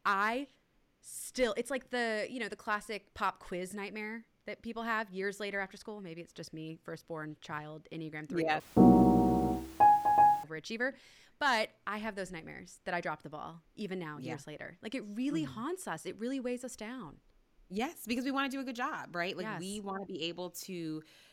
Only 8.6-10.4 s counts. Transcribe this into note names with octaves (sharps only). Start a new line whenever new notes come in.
C2 B2 F#3 A#3 D#4
G#5
G#5
G#5